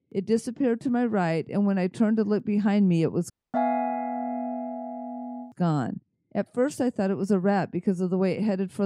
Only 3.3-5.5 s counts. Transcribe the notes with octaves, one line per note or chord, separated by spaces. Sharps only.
B3 E5 F5 G#5